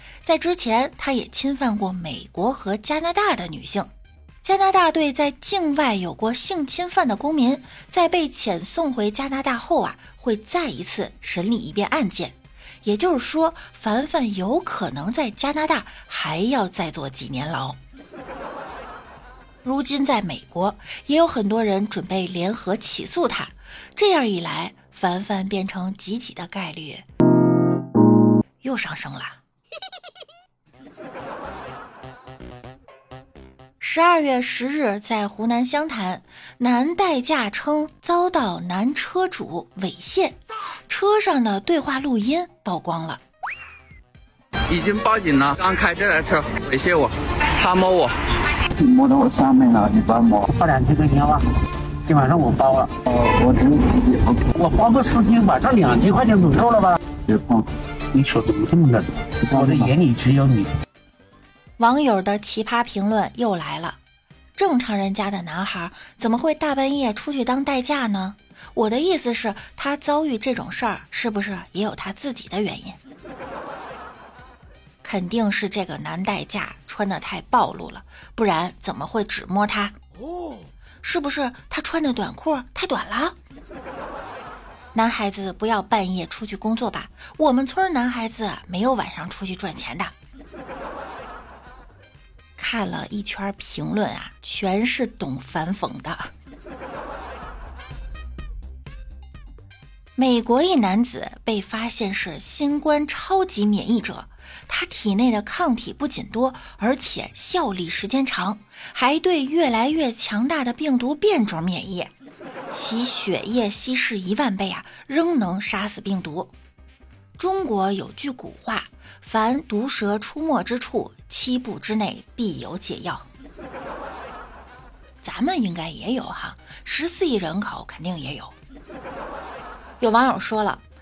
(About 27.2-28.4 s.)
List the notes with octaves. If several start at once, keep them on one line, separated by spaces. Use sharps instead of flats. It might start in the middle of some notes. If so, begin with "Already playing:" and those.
Already playing: C3 F3 A#3 D#4
A#2 G#3 D#4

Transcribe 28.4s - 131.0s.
又上升了。十二月十日，在湖南湘潭，男代驾称遭到男车主猥亵，车上的对话录音曝光了。已经报警了，刚开这台车猥亵我，他摸我，你摸到我下面了，你帮我发两千块钱吧，今晚上我包了。哦，我只有司机。我包个司机，晚上两千块钱足够了吧？别碰，你手怎么这么冷？我的眼里只有你。网友的奇葩评论又来了：正常人家的男孩怎么会大半夜出去当代驾呢？我的意思是，他遭遇这种事儿，是不是也有他自己的原因？肯定是这个男代驾穿的太暴露了，不然怎么会只摸他？是不是他穿的短裤太短了？男孩子不要半夜出去工作吧，我们村男孩子没有晚上出去赚钱的。看了一圈评论啊，全是懂反讽的。美国一男子被发现是新冠超级免疫者。他体内的抗体不仅多，而且效力时间长，还对越来越强大的病毒变种免疫。其血液稀释一万倍啊，仍能杀死病毒。中国有句古话：“凡毒蛇出没之处，七步之内必有解药。”咱们应该也有哈，十四亿人口肯定也有。有网友说了。